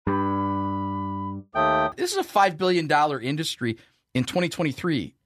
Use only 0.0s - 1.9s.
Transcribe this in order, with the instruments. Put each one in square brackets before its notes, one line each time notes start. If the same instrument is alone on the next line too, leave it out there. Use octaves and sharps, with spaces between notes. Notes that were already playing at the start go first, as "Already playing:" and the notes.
[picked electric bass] G2 [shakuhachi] B5
[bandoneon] D#2 A3 G5 [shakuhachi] D#6